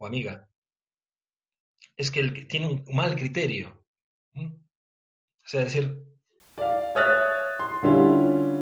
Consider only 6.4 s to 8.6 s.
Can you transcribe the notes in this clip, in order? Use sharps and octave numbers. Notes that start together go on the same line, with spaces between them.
D5 F5
C#5 E5 D#6 F6 F#6 A6
C6
D3 G3 C#4 E4 F4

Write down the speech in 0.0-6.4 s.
amiga, es que él tiene un mal criterio. O sea, es decir,